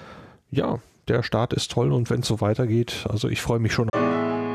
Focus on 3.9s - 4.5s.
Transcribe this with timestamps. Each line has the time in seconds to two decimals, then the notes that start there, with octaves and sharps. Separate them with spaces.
3.93 A2 E3 G#3 B3 D5
4.11 E5
4.30 G#5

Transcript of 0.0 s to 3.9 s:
ja, der Start ist toll und wenn es so weitergeht, also ich freue mich schon